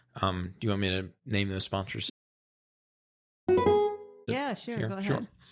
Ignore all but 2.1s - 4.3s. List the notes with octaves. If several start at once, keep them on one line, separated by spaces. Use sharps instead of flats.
F#4
B4
G#4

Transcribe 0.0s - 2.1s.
Um, do you want me to name those sponsors?